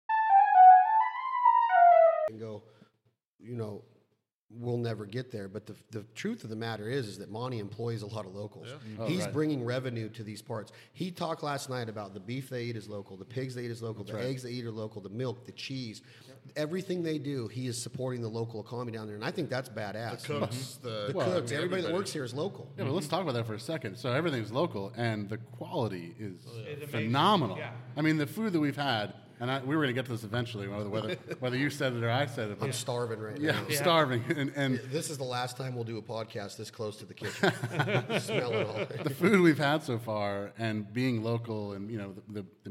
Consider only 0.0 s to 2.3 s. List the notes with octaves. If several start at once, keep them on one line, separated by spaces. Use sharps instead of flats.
A5
G5
G#5
F#5
G#5
A5
B5
C6
B5
A#5
A#5
F#5
F5
E5
D#5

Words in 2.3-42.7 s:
and go, you know, we'll never get there. But the, the truth of the matter is, is that Monty employs a lot of locals. Oh, He's right. bringing revenue to these parts. He talked last night about the beef they eat is local, the pigs they eat is local, the eggs they eat are local, the milk, the cheese, everything they do. He is supporting the local economy down there, and I think that's badass. The Cooks, mm-hmm. the, The Well, I cooks, mean, everybody that works here is local. Yeah, but let's talk about that for a second. So everything's local, and the quality is oh, amazing. phenomenal. Yeah. I mean, the food that we've had, and I, we were going to get to this eventually, whether whether, whether you said it or I said it. I'm starving right yeah, now. I'm starving, and, and This is the last time we'll do a podcast this close to the kitchen. Smelling all. the food we've had so far, and being local, and you know the, the, the